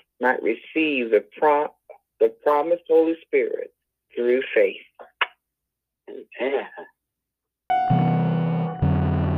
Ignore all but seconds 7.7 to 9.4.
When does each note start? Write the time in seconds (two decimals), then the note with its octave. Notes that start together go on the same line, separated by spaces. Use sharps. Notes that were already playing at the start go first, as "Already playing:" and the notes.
Already playing: F5 F#5
7.90 C3 E3 G3 B3
8.82 F2 D3 F#3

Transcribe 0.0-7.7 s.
might receive the prom- the promised Holy Spirit through faith. Yeah.